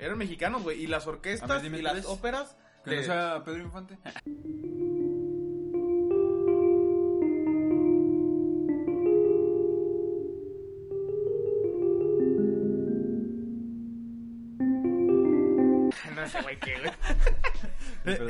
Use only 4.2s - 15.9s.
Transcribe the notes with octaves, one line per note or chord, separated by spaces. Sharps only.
D4
D#4
F4
F4
D4
F4
G4
F4
D#4
D#4
F4
D4
F4
G#4
G4
G4
G#4
A#4
G#4
F4
F4
G4
G#4
C4
G#3
G#3
A#3
C4
F4
G4
D#4
D4
C4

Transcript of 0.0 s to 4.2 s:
Eran mexicanos, güey. Y las orquestas ver, y las tres. óperas. Que de- no sea Pedro Infante.